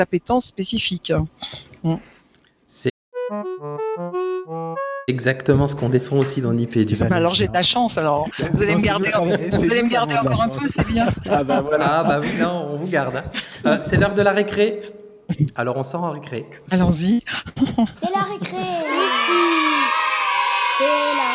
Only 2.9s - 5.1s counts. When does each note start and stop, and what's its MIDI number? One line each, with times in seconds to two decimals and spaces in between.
3.15 3.25 71
3.30 3.39 56
3.43 3.55 66
3.60 3.77 50
3.78 3.94 69
3.97 4.08 53
4.13 4.39 66
4.48 4.74 52
4.76 5.00 73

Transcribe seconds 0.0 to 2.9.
appétences spécifiques. C'est